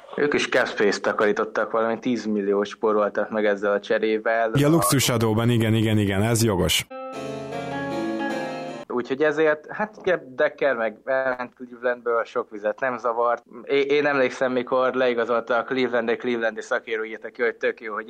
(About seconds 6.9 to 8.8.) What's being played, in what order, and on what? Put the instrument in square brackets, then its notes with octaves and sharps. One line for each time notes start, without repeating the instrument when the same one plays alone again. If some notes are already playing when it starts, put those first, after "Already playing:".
Already playing: [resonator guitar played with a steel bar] C4
[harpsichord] F2 C#3 F3 A3
[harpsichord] F2 C#3 F#3 [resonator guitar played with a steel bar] A#3
[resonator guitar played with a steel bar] C#4
[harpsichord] A2 F3 A#3
[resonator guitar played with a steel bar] C#4
[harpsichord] C3 D#3 A#3 F4 [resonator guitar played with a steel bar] C4
[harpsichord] A#2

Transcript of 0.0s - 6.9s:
Ők is capspace takarítottak, valami 10 millió spóroltak meg ezzel a cserével. Ja, luxusadóban, igen, igen, igen, ez jogos.